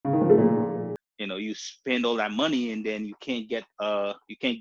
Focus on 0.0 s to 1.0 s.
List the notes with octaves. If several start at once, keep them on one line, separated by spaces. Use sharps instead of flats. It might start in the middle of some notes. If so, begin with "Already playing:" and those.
C#3
D#3
F3
A3
A#2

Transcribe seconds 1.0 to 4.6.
you know you spend all that money and then you can't get uh you can't